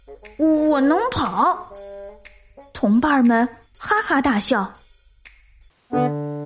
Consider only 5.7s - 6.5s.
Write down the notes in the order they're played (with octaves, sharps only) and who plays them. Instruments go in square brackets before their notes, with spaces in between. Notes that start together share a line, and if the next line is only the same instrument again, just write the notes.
[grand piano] D3 [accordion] B3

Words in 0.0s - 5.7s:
我能跑，同伴们哈哈大笑。